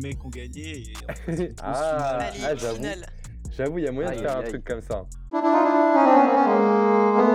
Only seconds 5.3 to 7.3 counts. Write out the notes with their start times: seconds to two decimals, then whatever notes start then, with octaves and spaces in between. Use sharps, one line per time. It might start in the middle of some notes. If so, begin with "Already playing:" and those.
5.33 D4 E4
5.43 D4 E4
5.53 D#4 F4
5.64 D4 E4
5.94 C#4 D#4
6.05 C4 D4
6.15 B3 C#4
6.25 A#3 C4
6.35 B3 C#4
6.45 G#3 A#3
7.17 A3 B3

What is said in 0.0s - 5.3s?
mecs qui ont gagné et Ah, ah, j'avoue. J'avoue, il y a moyen de Aïe, faire un truc comme ça.